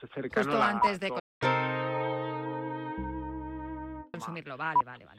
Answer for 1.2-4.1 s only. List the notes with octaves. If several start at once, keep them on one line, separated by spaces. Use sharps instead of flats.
C3 C4 D#4 A4 A#4
C2